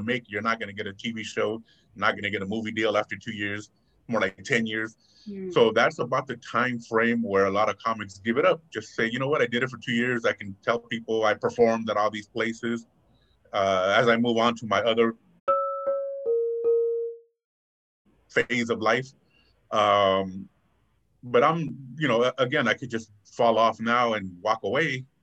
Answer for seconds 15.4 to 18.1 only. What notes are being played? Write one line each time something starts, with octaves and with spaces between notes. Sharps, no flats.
C#5 E6
C#5
A#4
A#4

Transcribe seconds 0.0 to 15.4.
make, you're not to get a TV show, not to get a movie deal after two years, more like ten years. Hmm. So that's about the time frame where a lot of comics give it up. Just say, you know what, I did it for two years. I can tell people I performed at all these places. Uh, as I move on to my other